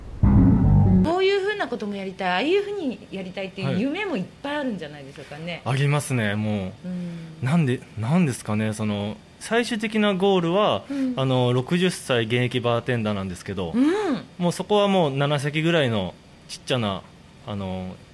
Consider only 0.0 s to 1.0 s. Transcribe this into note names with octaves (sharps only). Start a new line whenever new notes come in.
F1 C2 B2 G3
A1 F#3 C4 C#4
C3 E3 A3
G1
F#3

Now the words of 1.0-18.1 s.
こういうふうなこともやりたいああいうふうにやりたいっていうはい。夢もいっぱいあるんじゃないでしょうかね、ありますねもう。ん。うなんでなんですかねその最終的なゴールは、うん。あの60歳現役バーテンダーなんですけど、うん。もうそこはもう7席ぐらいの ちっちゃなあの